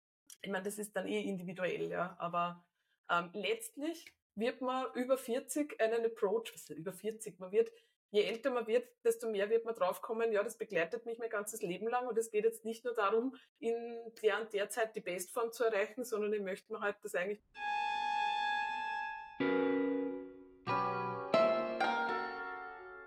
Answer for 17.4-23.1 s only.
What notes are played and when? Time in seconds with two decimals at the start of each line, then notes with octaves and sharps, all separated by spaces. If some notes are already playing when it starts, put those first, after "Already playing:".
17.58 G#5 A5
19.40 C#4 F#4 A#4 B4
20.67 B1 C#4 F#4 G4 B4
21.34 A#3 F4 C5 E5
21.80 A#4 F5 G5
22.09 F#4 A4